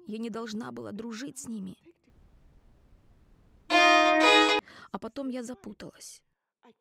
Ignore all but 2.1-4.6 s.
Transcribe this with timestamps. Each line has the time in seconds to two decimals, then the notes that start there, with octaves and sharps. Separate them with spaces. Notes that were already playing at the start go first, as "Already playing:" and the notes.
3.70 D#4 F4
4.19 G#4 B4